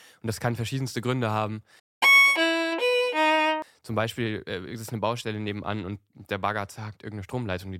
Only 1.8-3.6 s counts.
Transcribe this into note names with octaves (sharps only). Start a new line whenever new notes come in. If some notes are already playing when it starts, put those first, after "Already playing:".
C#6
E4
B4
D#4